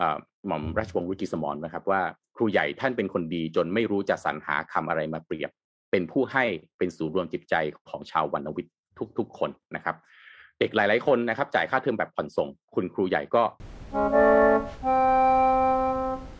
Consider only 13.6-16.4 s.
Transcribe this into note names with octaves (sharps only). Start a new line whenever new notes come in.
G#3 C#4
A3 C#4 D5
C4 G5